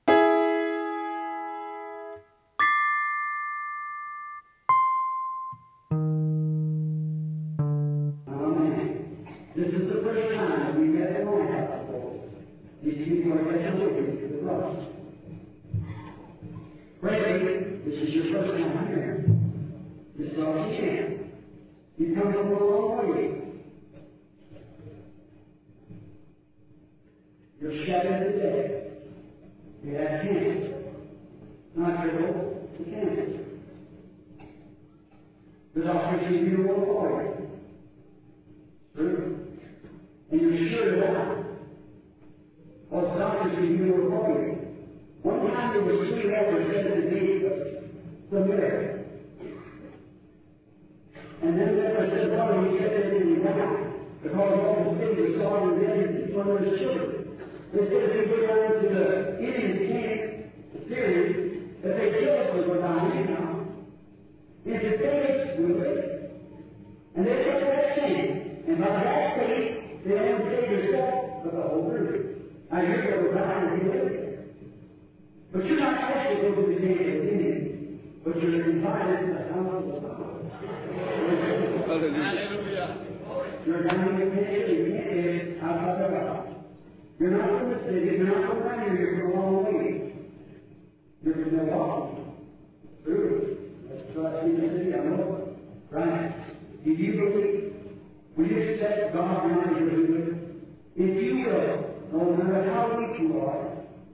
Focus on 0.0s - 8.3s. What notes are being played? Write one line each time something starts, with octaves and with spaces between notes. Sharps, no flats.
E4 G#4
D6 A6 B6 C7
C6
D#3
D3